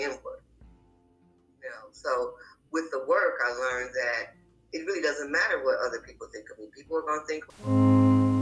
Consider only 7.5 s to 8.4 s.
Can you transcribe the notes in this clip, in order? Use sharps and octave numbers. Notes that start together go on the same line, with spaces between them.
G#2 C4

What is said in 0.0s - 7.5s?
inward. You know, so with the work, I learned that it really doesn't matter what other people think of me. People are going to think